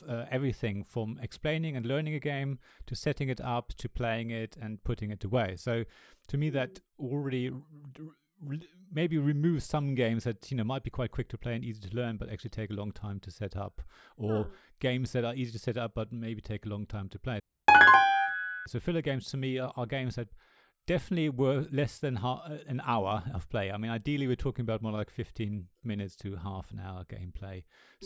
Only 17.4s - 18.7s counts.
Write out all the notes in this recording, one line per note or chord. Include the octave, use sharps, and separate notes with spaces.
G#5
F#6
G#6
C6
G5